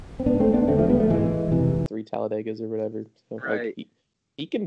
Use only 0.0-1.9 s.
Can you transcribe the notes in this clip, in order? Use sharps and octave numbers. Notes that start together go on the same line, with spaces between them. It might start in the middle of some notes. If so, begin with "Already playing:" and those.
C4
G#2 B3 D4
A3 C4
B3 D4
E2 D3 A3 C4
F3 A3
G#3 B3
F3 A3
G#2 E3 G#3
F2 C3 E3